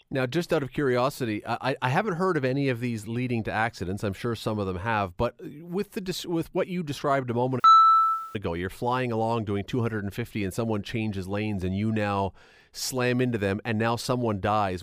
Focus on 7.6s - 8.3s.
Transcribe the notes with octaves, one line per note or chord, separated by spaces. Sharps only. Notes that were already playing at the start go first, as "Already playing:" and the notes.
E6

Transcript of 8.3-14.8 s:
ago, you're flying along doing 250 and someone changes lanes and you now slam into them and now someone dies.